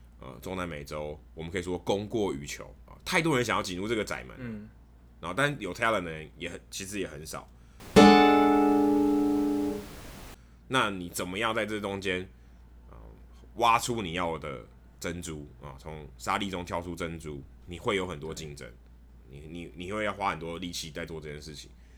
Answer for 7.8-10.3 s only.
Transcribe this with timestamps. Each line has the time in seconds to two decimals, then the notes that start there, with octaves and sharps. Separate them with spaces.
7.96 G#3 D4 A4 F#5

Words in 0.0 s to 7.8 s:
呃中南美洲，我们可以说供过于求啊，太多人想要进入这个窄门，嗯，然后但有 talent 的人也很其实也很少，